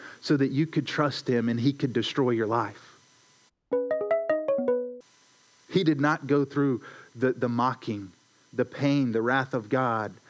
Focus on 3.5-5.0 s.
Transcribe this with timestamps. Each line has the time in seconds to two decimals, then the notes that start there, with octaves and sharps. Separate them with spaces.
3.72 C#4 B4
3.91 D#5
4.01 G#4
4.11 E5
4.30 D#4 D#5
4.48 C#5
4.58 B3
4.68 B4